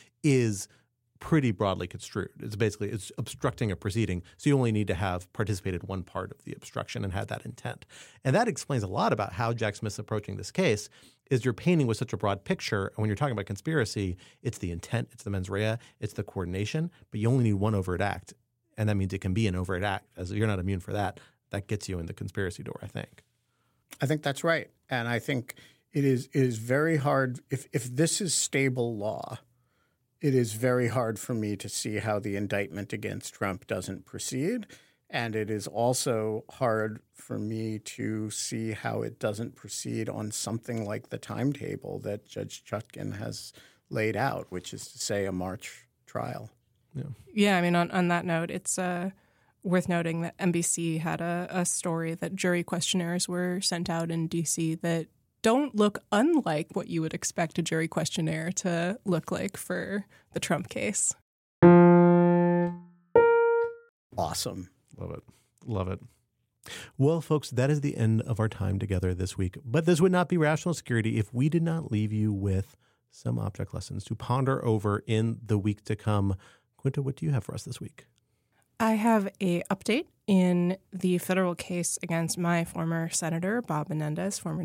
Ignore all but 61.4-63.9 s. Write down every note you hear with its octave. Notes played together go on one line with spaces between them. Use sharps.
F3
A#4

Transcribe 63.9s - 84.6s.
Awesome. Love it. Love it. Well, folks, that is the end of our time together this week. But this would not be rational security if we did not leave you with some object lessons to ponder over in the week to come. Quinta, what do you have for us this week? I have a update in the federal case against my former senator, Bob Menendez, former